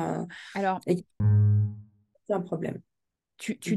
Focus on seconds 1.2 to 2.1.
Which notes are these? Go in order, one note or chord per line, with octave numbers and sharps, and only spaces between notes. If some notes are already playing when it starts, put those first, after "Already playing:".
Already playing: G#2